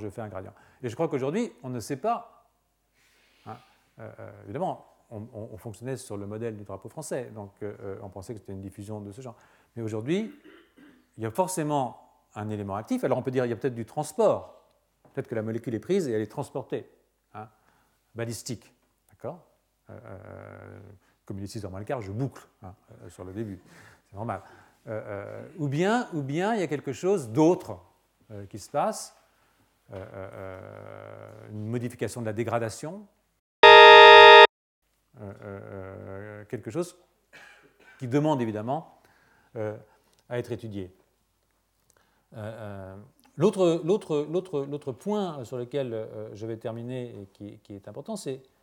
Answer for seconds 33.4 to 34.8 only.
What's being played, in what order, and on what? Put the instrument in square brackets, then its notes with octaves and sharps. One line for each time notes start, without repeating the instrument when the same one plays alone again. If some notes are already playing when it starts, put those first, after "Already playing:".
[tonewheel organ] G#4 A#4 D#5 A5 A#5